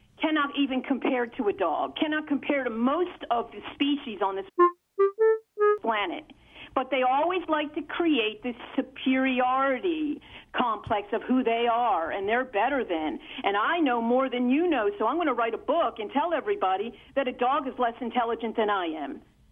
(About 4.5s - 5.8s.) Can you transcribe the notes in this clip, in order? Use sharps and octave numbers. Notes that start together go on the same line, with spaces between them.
F4
G4
A4
G#4